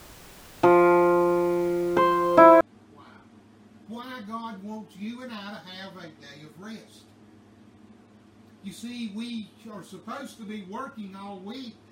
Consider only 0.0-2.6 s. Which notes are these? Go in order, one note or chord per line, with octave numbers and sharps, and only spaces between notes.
F3
C5
E4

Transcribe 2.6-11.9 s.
why. Why God wants you and I to have a day of rest. You see, we are supposed to be working all week